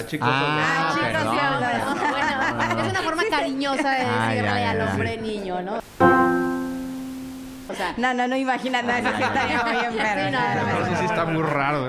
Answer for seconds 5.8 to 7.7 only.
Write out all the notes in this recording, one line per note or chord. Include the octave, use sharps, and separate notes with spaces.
F3 C4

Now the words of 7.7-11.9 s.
O sea, No, no, no imagina nada, eso estaría muy enfermo. Sí, no, no, No, sí, sí está muy raro.